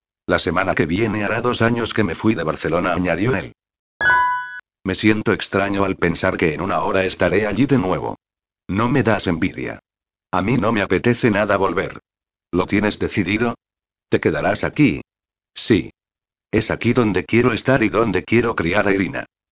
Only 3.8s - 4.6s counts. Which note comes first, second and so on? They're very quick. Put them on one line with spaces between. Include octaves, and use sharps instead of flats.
G#6 F#6 B5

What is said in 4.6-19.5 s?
Me siento extraño al pensar que en una hora estaré allí de nuevo. No me das envidia. A mí no me apetece nada volver. ¿Lo tienes decidido? ¿Te quedarás aquí? Sí. Es aquí donde quiero estar y donde quiero criar a Irina.